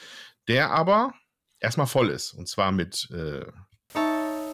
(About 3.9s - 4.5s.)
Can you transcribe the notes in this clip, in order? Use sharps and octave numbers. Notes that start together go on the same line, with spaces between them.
D#4 C#5 E5 A5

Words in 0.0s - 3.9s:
der aber erstmal voll ist. Und zwar mit äh,